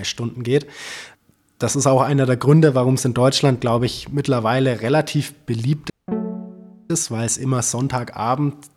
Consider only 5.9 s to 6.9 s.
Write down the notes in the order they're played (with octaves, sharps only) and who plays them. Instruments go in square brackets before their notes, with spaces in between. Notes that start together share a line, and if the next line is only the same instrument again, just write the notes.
[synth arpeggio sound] F#3 A3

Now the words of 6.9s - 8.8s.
ist, weil es immer Sonntagabend